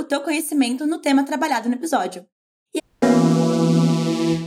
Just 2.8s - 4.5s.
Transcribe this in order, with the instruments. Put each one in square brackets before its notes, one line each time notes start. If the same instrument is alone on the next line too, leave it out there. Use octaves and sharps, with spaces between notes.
[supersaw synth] E3 [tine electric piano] A#3 F#4 [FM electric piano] B3 C#4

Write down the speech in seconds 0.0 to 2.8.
o teu conhecimento no tema trabalhado no episódio. E